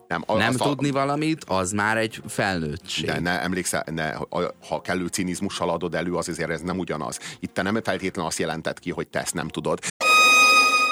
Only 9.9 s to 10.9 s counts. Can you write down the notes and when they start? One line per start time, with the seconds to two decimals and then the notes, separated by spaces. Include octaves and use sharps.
10.02 D#6